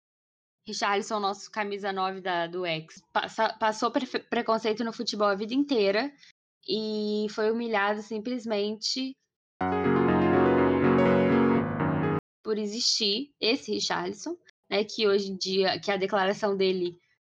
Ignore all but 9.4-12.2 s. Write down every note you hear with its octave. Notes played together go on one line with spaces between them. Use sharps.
F#2 F#5
G#4
C#3 F#3 A#3 G#4
F4
F#2 D#4
F4
C#3 F#3 A#3 F#4
B4
F#2
C#3 F#3 A#3
C#5
F#2 B4
C#3 F#3 A#3
G#1
F#2 D#3
G#4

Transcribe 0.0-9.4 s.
Richarlison, nosso camisa 9 da, do ex, passa, passou pre preconceito no futebol a vida inteira e foi humilhado simplesmente